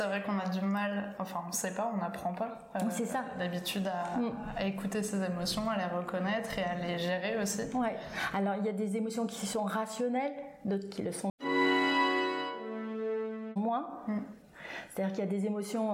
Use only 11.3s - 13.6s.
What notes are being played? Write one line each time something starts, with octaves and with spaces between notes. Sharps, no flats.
D#3 C#4 F#4 B5
A3